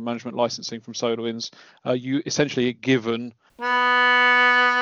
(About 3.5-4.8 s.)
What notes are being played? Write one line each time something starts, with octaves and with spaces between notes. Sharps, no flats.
B3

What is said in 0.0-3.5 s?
management licensing from SolarWinds. Uh, you essentially are given